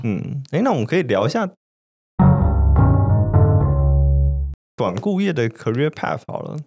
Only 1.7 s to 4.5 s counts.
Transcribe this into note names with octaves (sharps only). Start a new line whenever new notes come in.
F2 C#3 F#3
C#2 G2
G2 B2 D#3 C#4
F#1 G#2
F2 G#2 D3
C#2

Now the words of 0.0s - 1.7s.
嗯，哎，那我们可以聊一下